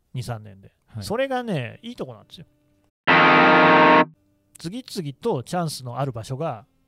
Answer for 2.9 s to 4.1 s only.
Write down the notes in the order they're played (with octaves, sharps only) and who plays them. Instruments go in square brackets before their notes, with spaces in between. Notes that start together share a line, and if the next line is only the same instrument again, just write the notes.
[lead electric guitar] F2 D#3